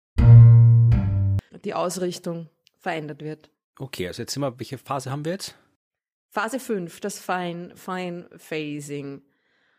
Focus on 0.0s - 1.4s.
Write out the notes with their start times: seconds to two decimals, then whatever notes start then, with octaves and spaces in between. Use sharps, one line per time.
0.18 A#2
0.92 G2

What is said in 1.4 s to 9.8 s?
die Ausrichtung verändert wird. Okay, also jetzt sind wir, welche Phase haben wir jetzt? Phase 5, das Fine, Fine Phasing.